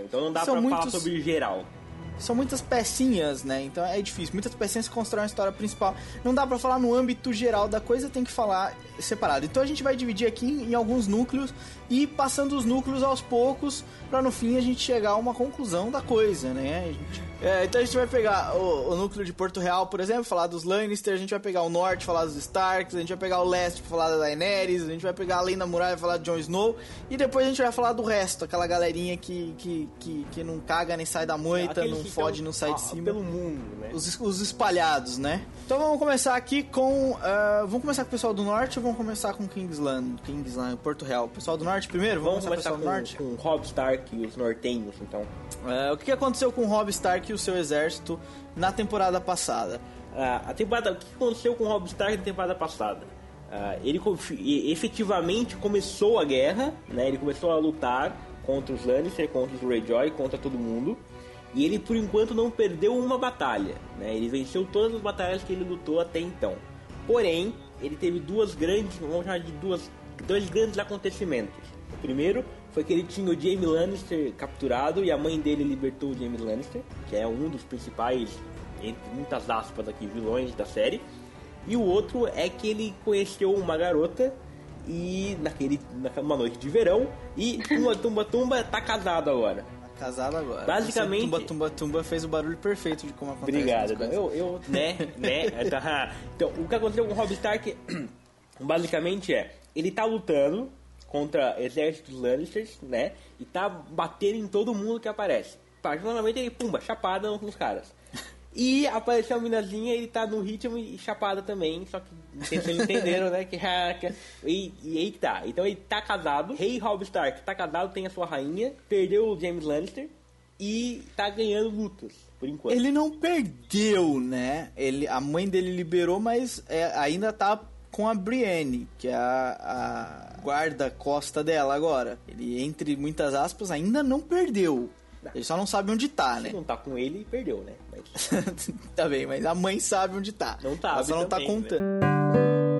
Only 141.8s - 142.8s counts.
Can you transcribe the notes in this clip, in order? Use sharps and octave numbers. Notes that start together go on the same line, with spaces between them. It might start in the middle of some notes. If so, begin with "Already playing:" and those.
Already playing: G3 D5
D3
B3